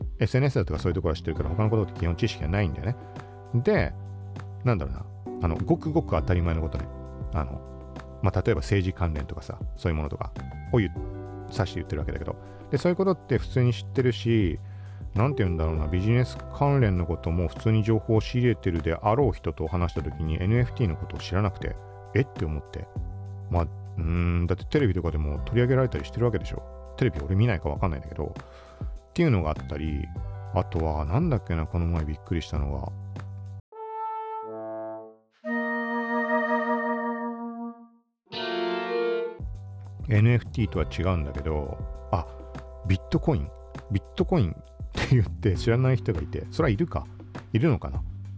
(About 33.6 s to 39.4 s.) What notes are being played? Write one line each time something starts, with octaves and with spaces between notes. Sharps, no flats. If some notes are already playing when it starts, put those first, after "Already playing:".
A4
A2
A#3 D#5
F#3 A3 A#3 F4
A#4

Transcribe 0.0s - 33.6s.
SNS だとかそういうところは知ってるから、他のことって基本知識がないんだよね。で、なんだろうな、あの、ごくごく当たり前のことね。あの、まあ、例えば政治関連とかさ、そういうものとかを指して言ってるわけだけど、で、そういうことって普通に知ってるし、なんて言うんだろうな、ビジネス関連のことも普通に情報を仕入れてるであろう人と話した時に NFT のことを知らなくて、えって思って。まあ、うーん、だってテレビとかでも取り上げられたりしてるわけでしょ。テレビ俺見ないかわかんないんだけど、っていうのがあったり、あとは、なんだっけな、この前びっくりしたのが、